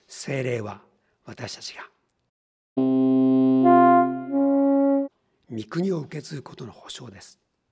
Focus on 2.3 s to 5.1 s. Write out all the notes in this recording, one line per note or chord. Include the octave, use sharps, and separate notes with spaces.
C3
F4
C#4